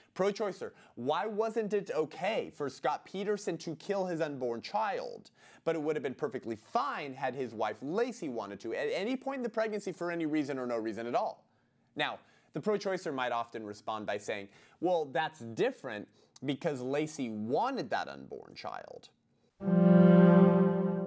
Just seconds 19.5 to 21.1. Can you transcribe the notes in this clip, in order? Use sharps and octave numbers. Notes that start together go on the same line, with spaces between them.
F3 G3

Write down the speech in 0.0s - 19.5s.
Pro choicer, why wasn't it okay for Scott Peterson to kill his unborn child, but it would have been perfectly fine had his wife Laci wanted to at any point in the pregnancy for any reason or no reason at all? Now, the pro choicer might often respond by saying, well, that's different because Laci wanted that unborn child.